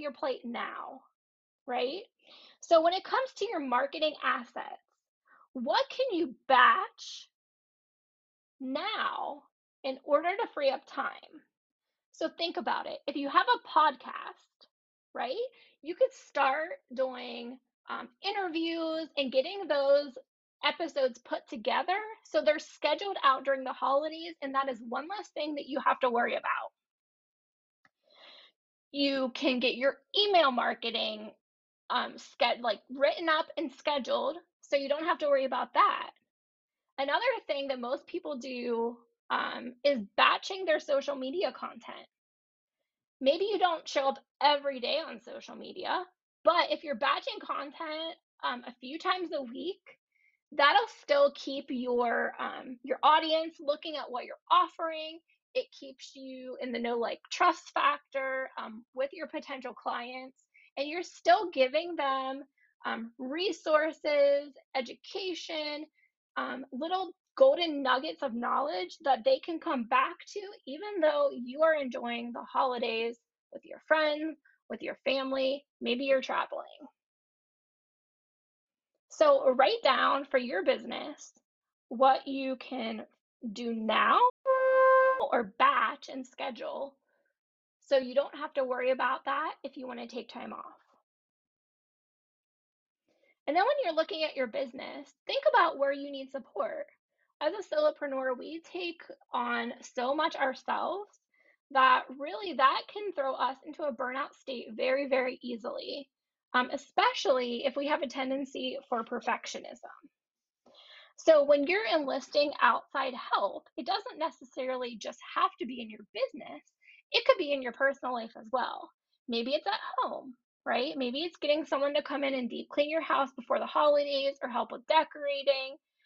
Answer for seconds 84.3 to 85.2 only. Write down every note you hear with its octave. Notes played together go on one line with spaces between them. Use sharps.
C5